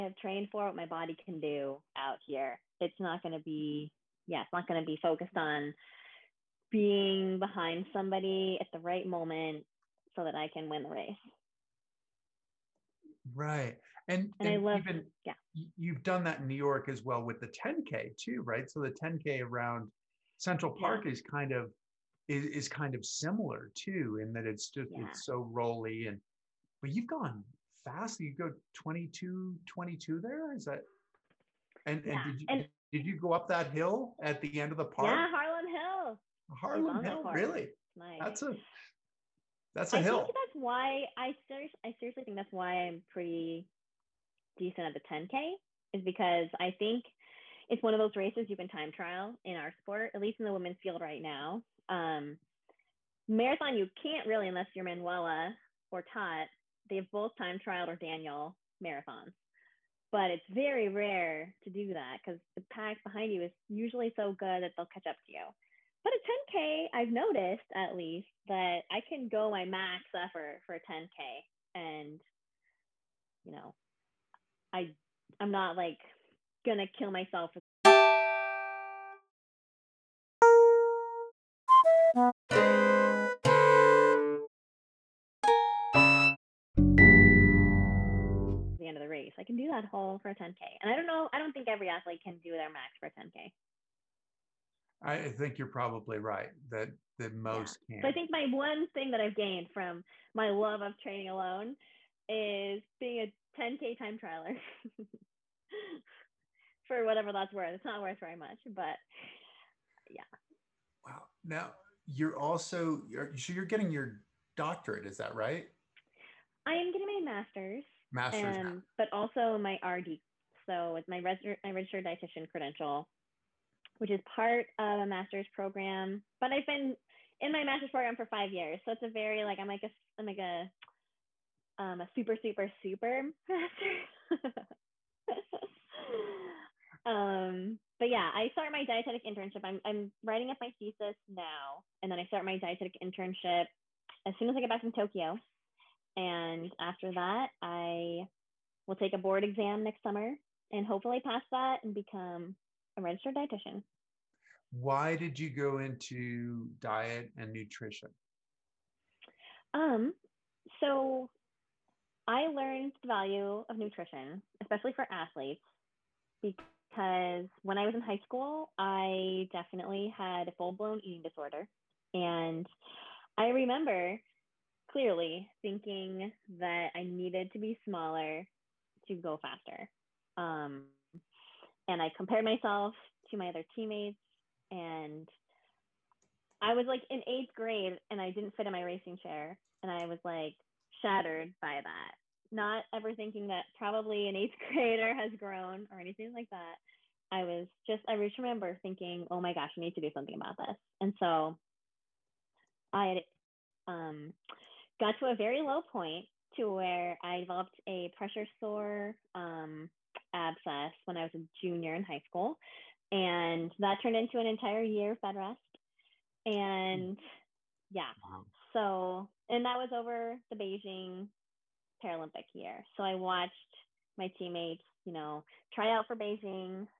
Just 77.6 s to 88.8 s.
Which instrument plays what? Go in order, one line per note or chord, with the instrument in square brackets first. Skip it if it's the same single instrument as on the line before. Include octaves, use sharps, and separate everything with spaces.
[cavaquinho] G4 E5 A5
[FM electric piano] A#4
[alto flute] C6
E5
B3
[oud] G#3 C4 D4 [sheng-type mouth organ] B4 [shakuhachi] C5
[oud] D3 [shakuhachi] B4 [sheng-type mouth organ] C5
[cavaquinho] A#4 G#5
[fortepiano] C#3 D5 B5 [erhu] E6
[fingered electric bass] F#1 F#3 D4
[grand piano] A#1 G2 [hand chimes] B6